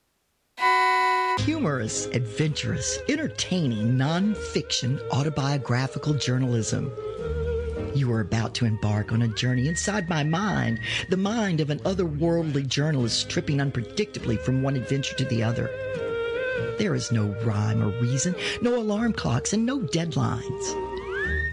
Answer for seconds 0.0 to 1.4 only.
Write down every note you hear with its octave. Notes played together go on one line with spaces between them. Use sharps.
F#4 B5